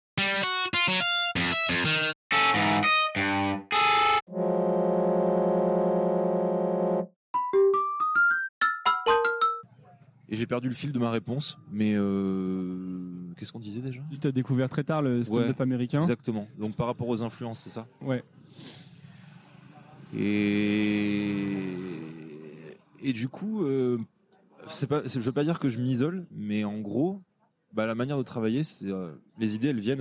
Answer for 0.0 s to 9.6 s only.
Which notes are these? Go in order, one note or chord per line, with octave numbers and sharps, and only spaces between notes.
G3
F#4
F4
F#3
F5
F2
E5
F2
D#3
C#4 A4
G#2 E3
D#5
G2
G#4 A4
F3 F#3 G#3
B5
G4
D6
D#6
F6
G6
E6 F6 A6
F#5 B5 E6 F6
A#4 A5 C6 D#6 G6
F6
E6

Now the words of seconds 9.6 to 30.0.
et j'ai perdu le fil de ma réponse, mais euh, qu'est-ce qu'on disait déjà? Tu as découvert très tard le stand-up Ouais, américain. Exactement. Donc par rapport aux influences, c'est ça? Ouais. Et et du coup, euh, c'est pas, je veux pas dire que je m'isole, mais en gros, bah la manière de travailler, c'est euh, les idées, elles viennent.